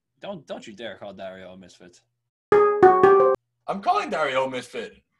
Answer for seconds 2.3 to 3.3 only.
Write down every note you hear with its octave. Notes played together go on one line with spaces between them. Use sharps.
G#4
F#4
G4
C5